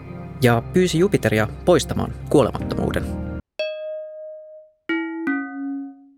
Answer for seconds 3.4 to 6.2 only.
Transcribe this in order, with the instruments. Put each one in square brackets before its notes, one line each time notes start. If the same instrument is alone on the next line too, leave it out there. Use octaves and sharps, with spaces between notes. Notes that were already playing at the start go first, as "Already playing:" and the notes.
[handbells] D#5
E4
C#4